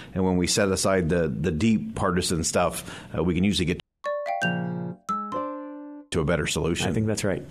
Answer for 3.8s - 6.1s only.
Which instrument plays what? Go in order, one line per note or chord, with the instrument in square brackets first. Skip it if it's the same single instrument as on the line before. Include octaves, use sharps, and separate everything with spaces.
[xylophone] D5 C#6
E5 F5 G5
[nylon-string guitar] A#2 C#3 F3 [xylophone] G6 F7
[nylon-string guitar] G#3 [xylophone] E6
[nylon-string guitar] D4 C5 D5 [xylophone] C6